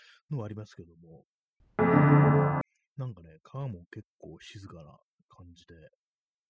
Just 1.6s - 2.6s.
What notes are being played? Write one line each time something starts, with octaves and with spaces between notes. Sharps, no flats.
F2
D3
D3
F2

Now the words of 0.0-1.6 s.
のはありますけども、